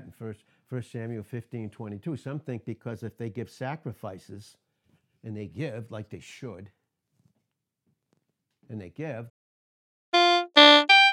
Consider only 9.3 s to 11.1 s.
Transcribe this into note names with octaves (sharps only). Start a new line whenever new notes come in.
F4
D4
G5